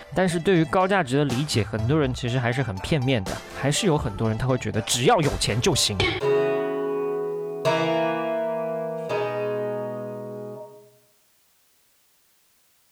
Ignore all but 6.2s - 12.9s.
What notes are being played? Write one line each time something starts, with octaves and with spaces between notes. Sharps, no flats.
C#3 E3 B3 F#4
E3 A#3 E4
B2 G#3 D#4